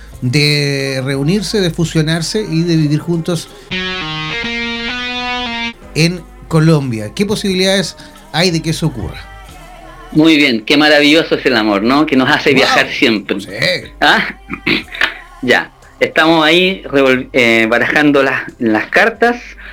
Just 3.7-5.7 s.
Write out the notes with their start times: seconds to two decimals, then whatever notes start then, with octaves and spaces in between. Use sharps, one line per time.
3.72 F#3
4.01 D#3
4.30 A#3
4.44 A#3
4.89 B3
5.46 A#3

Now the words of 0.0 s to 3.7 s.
de reunirse, de fusionarse y de vivir juntos